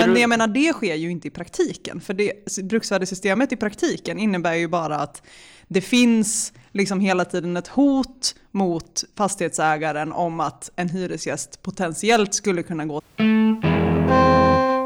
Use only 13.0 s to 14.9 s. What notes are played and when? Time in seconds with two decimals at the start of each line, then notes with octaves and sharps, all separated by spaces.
13.20 A3
13.63 F2 E3 G#3
14.08 C4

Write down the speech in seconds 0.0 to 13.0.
Grund- jag menar, det sker ju inte i praktiken. För det, bruksvärdessystemet i praktiken innebär ju bara att det finns liksom hela tiden ett hot mot fastighetsägaren om att en hyresgäst potentiellt skulle kunna gå